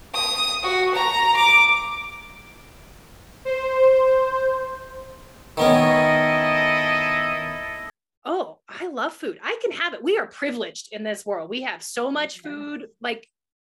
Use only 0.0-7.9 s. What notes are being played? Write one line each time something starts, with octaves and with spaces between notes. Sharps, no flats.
D#6
F#4
A#5
D6
C5
D#3 B3 C#4 E4 A4 D#5